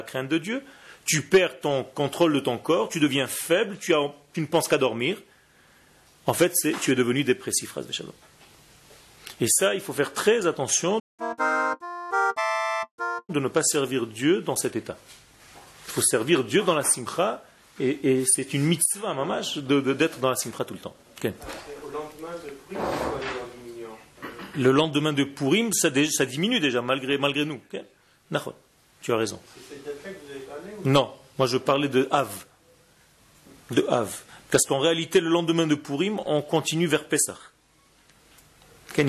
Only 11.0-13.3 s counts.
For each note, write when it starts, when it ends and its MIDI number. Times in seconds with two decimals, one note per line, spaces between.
11.20 11.32 58
11.20 11.32 64
11.39 11.73 60
11.39 11.73 63
11.39 11.73 70
11.39 11.73 72
11.82 12.10 65
12.12 12.30 67
12.12 12.30 70
12.37 12.82 76
12.37 12.82 81
12.37 12.82 84
12.37 12.82 86
12.99 13.18 65
12.99 13.18 70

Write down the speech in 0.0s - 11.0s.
crainte de Dieu, tu perds ton contrôle de ton corps, tu deviens faible, tu, ne penses qu'à dormir. En fait, tu es devenu dépressif. Et ça, il faut faire très attention